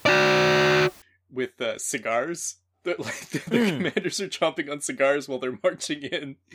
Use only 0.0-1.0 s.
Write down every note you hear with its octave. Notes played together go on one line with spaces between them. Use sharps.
F#4 D5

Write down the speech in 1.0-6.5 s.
with uh, cigars. The, like, the, the commanders are chomping on cigars while they're marching in,